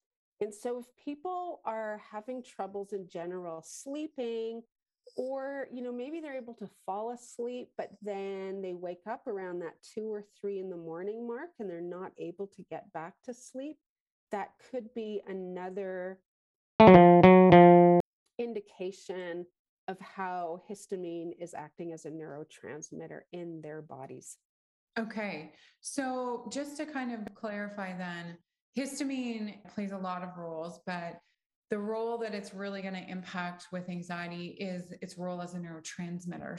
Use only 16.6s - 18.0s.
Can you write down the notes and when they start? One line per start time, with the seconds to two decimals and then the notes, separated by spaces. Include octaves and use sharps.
16.80 A3
16.87 F#3
16.94 F3
17.23 F#3
17.52 F3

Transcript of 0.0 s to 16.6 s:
And so if people are having troubles in general sleeping, or you know maybe they're able to fall asleep but then they wake up around that two or three in the morning mark and they're not able to get back to sleep that could be another